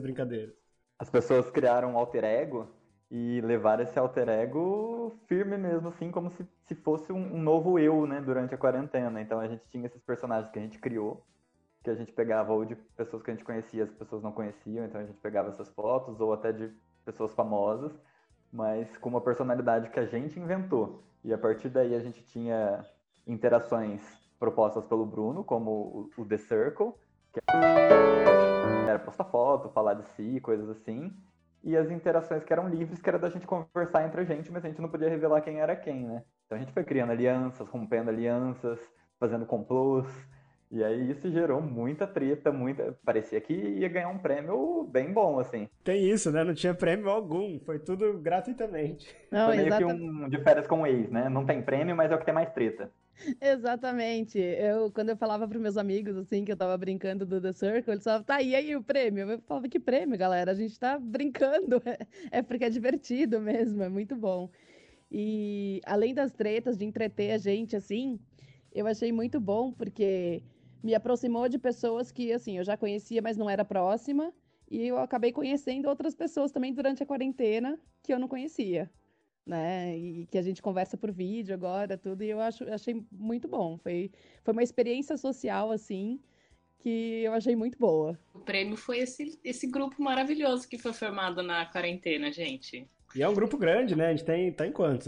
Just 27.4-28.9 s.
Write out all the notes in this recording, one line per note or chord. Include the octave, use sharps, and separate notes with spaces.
F#5
E3
E5
D5
C#2 A4 C#5
G3 B4 D5
A2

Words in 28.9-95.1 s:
era postar foto, falar de si, coisas assim, e as interações que eram livres, que era da gente conversar entre a gente, mas a gente não podia revelar quem era quem, né? Então a gente foi criando alianças, rompendo alianças, fazendo complôs, e aí isso gerou muita treta, muita. Parecia que ia ganhar um prêmio bem bom, assim. Tem isso, né? Não tinha prêmio algum, foi tudo gratuitamente. Não, foi meio exatamente. que um de férias com o ex, né? Não tem prêmio, mas é o que tem mais treta. Exatamente. Eu, quando eu falava para meus amigos, assim, que eu tava brincando do The Circle, eles falavam, tá, e aí o prêmio? Eu falava, que prêmio, galera? A gente tá brincando. É porque é divertido mesmo, é muito bom. E além das tretas de entreter a gente, assim, eu achei muito bom, porque me aproximou de pessoas que, assim, eu já conhecia, mas não era próxima. E eu acabei conhecendo outras pessoas também durante a quarentena que eu não conhecia, né? E que a gente conversa por vídeo agora, tudo. E eu acho, achei muito bom. Foi, foi uma experiência social, assim, que eu achei muito boa. O prêmio foi esse, esse grupo maravilhoso que foi formado na quarentena, gente. E é um grupo grande, né? A gente tem, tá em quantos